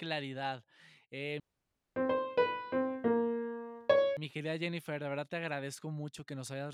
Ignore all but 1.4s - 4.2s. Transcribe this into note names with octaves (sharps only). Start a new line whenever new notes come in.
C4
C5
B4
C4
A#3
C#5